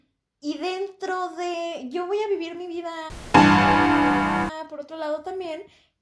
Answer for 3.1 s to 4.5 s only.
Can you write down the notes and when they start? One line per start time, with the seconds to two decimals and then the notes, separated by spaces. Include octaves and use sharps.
3.34 A1 G2 G#5 A5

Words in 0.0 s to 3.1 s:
y dentro de yo voy a vivir mi vida